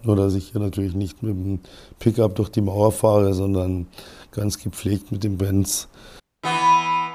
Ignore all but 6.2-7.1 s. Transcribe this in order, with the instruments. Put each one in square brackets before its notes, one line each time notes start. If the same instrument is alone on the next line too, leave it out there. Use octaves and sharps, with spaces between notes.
[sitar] E3 B3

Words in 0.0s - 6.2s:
Nur dass ich hier natürlich nicht mit dem Pickup durch die Mauer fahre, sondern ganz gepflegt mit dem Benz